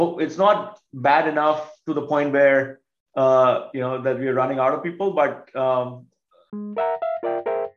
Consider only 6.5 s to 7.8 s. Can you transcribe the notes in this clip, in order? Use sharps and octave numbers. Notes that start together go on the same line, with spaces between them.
G#3
A#4 E5 F#5 A#5
E5 F5
F4 A#4 D5 E5 G5
G#4 A#4 C5 E5 G5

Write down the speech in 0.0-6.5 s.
it's not bad enough to the point where uh, you know that we're running out of people, but um,